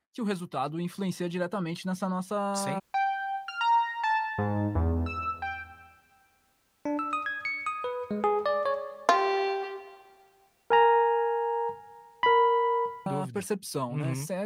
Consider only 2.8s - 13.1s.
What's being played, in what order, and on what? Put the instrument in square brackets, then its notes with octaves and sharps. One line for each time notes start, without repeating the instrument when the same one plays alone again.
[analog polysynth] G5
F6
A#5
A5
G#2
E2
E6
G5
[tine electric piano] D4
E6
D#6
G#6
C#7
D#6
B4
G#3
G#4
D5
C#5
[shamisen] F4 [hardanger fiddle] G4
[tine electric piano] A#4 G#5 A#5
A#4 B5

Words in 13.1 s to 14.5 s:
percepção, né? uhum. né?